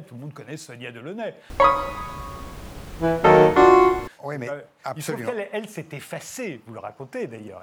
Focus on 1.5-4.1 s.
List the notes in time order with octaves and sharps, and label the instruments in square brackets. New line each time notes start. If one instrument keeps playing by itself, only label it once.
[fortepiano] C#5 B5 D#6
[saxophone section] E3
[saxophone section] D#3 F#3 A#3 [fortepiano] D#4 A4
[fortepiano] D4 [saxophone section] F4 F#4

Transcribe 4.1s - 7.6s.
Oui, mais Euh, absolument. Il qu'elle elle, s'est effacée. Vous le racontez d'ailleurs.